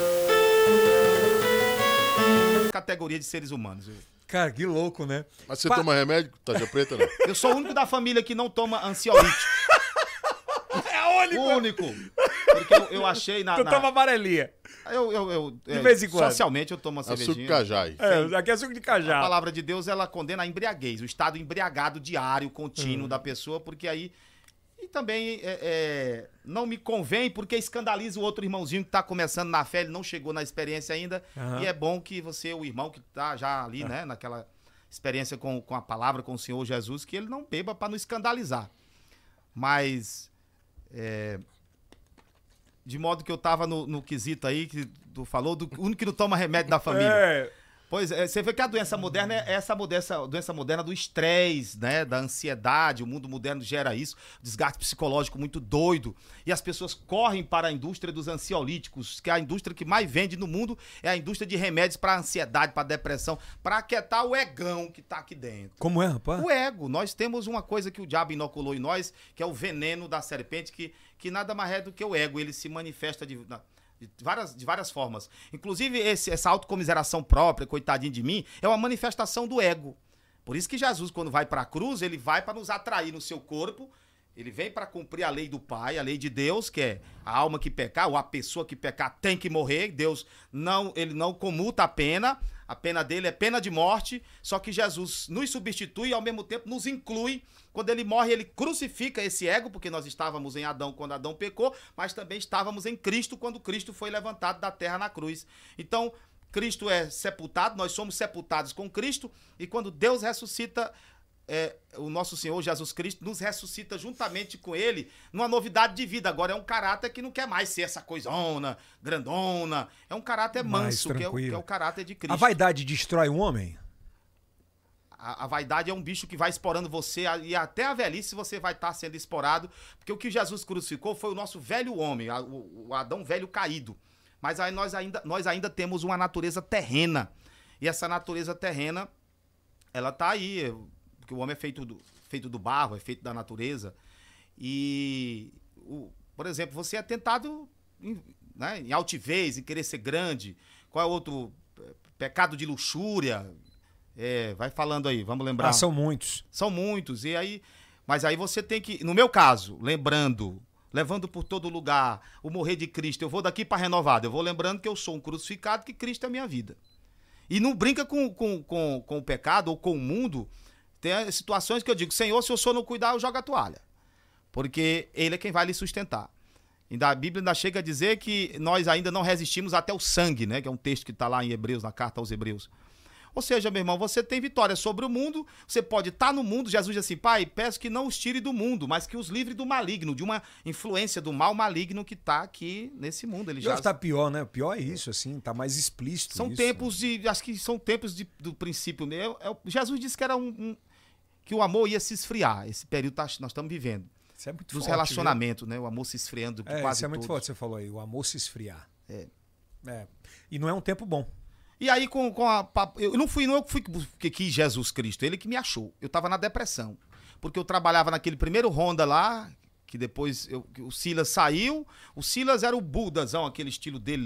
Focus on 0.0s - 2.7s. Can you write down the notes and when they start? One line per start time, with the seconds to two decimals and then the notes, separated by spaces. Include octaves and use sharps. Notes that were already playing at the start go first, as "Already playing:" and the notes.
Already playing: F3
0.28 A4
0.66 G#3
0.85 F3
1.04 F#3
1.15 A3
1.23 G#3
1.41 A3 B4
1.60 B3
1.79 B3 C#5
1.98 C#4
2.17 A3 A4
2.36 F#3
2.55 G#3